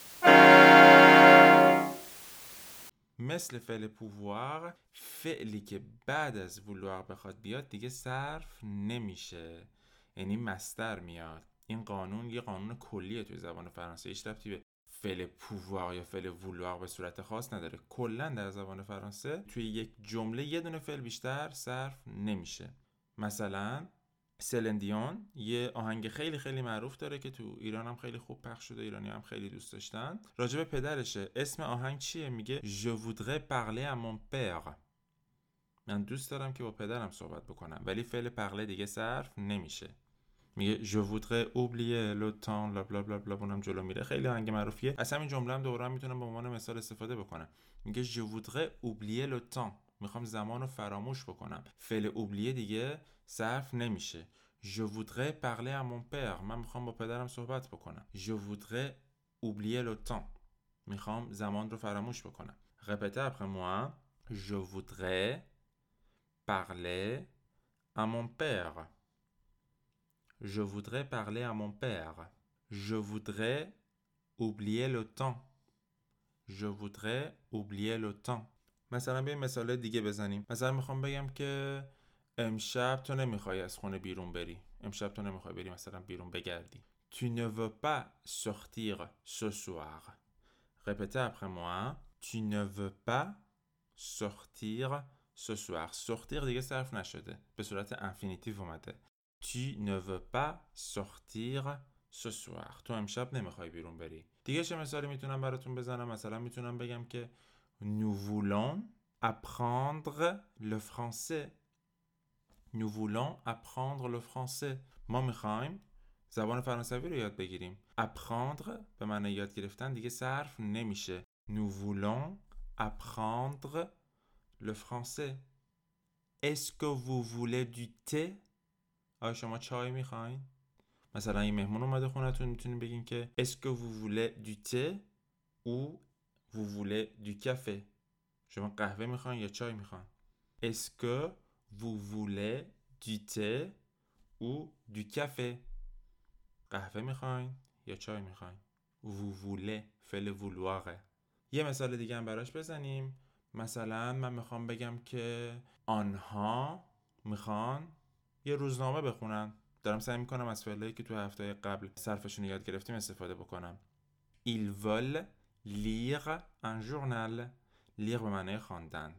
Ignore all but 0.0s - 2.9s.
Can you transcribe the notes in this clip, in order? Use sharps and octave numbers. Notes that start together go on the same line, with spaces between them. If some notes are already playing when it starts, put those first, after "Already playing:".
D#3 F#3 G#3 C#4 F4 F5